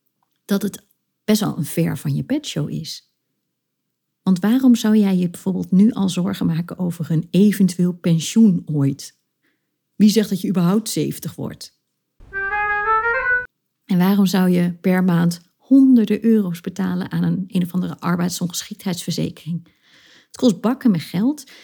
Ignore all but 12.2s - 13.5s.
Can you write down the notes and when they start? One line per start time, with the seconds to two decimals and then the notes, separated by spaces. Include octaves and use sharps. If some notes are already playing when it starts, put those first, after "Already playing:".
12.34 G4
12.51 G#4
12.68 G#4
12.85 A4
13.02 A#4
13.14 C5
13.20 B4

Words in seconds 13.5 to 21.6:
En waarom zou je per maand honderden euro's betalen aan een een of andere arbeidsongeschiktheidsverzekering? Het kost bakken met geld